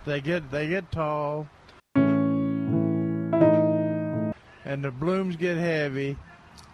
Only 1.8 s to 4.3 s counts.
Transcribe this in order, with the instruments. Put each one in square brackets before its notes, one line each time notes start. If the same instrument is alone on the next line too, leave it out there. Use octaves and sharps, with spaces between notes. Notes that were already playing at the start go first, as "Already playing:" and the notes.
[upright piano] A2 E3 C#4
A2
E3
E4
A2 E3 D#4
A2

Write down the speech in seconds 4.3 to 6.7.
and the blooms get heavy,